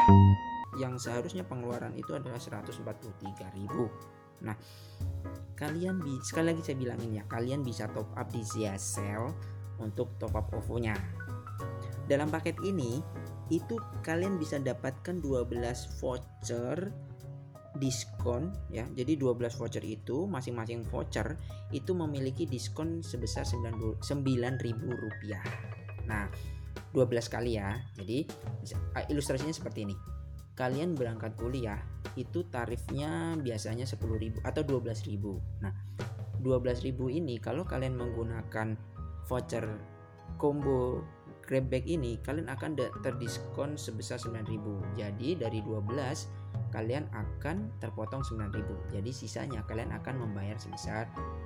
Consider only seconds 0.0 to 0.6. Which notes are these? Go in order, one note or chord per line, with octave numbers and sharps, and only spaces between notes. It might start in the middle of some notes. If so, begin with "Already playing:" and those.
Already playing: A#5
G2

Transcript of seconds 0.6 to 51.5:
yang seharusnya pengeluaran itu adalah 143.000 Nah, kalian bisa sekali lagi saya bilangin ya, kalian bisa top up di Zia Sale untuk top up OVO-nya. Dalam paket ini itu kalian bisa dapatkan 12 voucher diskon ya. Jadi 12 voucher itu masing-masing voucher itu memiliki diskon sebesar 9.000 rupiah. Nah, 12 kali ya. Jadi ilustrasinya seperti ini. Kalian berangkat kuliah itu tarifnya biasanya 10.000 atau 12.000. Nah, 12.000 ini kalau kalian menggunakan voucher combo grab bag ini kalian akan terdiskon sebesar 9000 jadi dari 12 kalian akan terpotong 9000 jadi sisanya kalian akan membayar sebesar